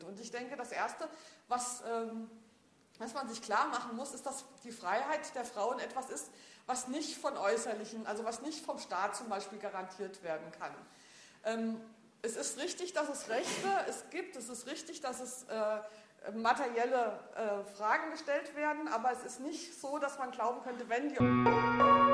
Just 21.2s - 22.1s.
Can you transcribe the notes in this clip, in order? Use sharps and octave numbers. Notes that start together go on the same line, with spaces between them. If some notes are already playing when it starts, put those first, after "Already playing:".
Already playing: B2
A#4
C#5